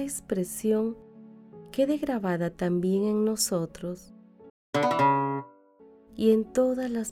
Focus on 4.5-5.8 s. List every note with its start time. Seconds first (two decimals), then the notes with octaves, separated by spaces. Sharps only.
4.74 D3
4.83 B3
4.91 E3
4.99 C#3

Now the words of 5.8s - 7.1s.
y en todas las